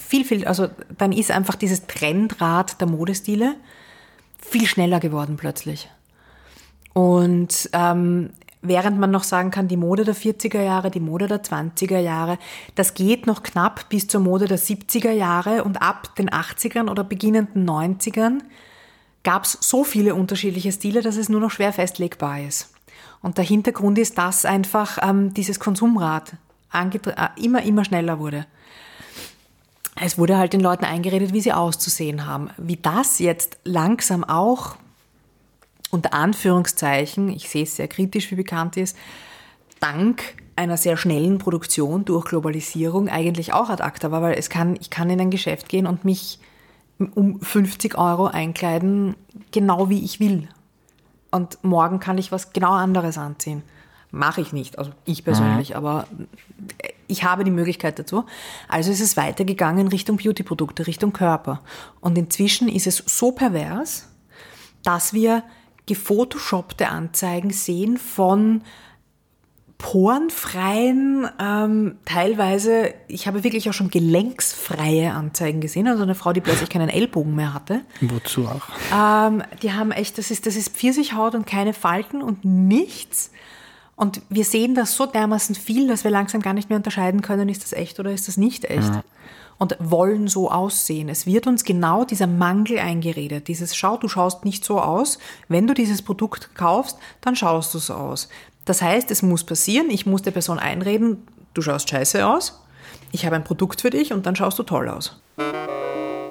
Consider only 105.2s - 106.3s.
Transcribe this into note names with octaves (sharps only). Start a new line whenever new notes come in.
D3 D#4
D#3 F#4
C#3 D5
B4
D#4
F#4